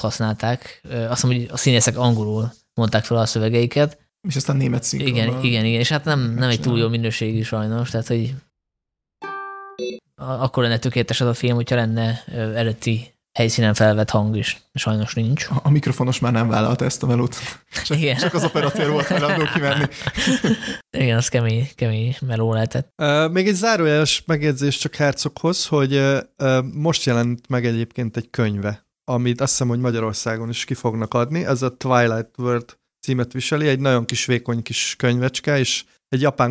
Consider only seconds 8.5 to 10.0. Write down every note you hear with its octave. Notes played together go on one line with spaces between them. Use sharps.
G4 A5
A3 F#4 B4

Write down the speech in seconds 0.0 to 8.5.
használták. Ö, azt mondom, hogy a színészek angolul mondták fel a szövegeiket, és aztán német szinkronban. Igen, igen, igen, és hát nem, nem egy túl jó minőségű sajnos, tehát hogy